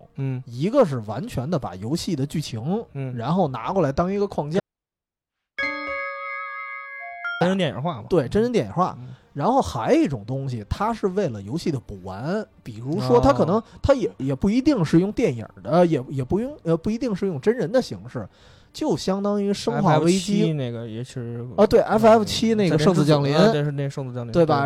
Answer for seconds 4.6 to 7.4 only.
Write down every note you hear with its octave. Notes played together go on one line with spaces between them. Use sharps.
D4 C#5 D#6 G#6 C7 C#7
C#5
F5
F6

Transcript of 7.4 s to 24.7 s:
真人，电影化嘛，对真人电影化。嗯。然后还有一种东西，它是为了游戏的补完，比如说它可能哦它也也不一定是用电影的，也也不用呃不一定是用真人的形式，就相当于《生化危机》那个也是啊，对，FF 七那个圣子降临，啊对是那圣子降临，对吧？